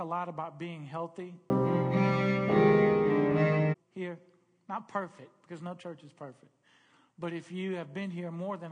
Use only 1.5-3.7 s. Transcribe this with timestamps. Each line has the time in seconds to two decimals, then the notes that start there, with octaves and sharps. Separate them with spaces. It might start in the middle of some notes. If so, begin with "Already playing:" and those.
Already playing: C3 G3 C4 D#4
1.63 F3
1.91 G3
2.48 D#3 F3 G#3 B3 D#4 G4
3.05 D3
3.33 D#3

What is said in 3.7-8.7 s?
here. Not perfect, because no church is perfect. But if you have been here more than